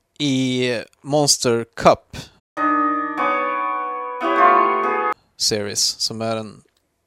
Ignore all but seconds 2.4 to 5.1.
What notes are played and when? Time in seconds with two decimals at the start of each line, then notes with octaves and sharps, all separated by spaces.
2.57 D#3 D4 D#5
3.17 B3 C#5 G#5 D6
4.21 B3 E4 G4 C#5
4.36 A3 F4
4.83 B3 G#4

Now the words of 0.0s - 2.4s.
i Monster Cup